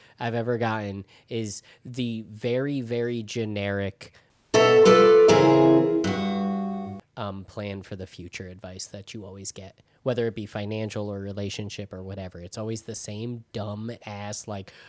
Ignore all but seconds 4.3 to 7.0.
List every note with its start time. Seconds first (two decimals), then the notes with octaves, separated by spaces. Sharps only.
4.54 B2 A4 C#5 E5
4.85 F4 A4 B4 D5
5.28 C#3 E3 C4 E4 G#4 A#4
6.04 G2 F#4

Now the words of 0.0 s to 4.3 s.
I've ever gotten is the very, very generic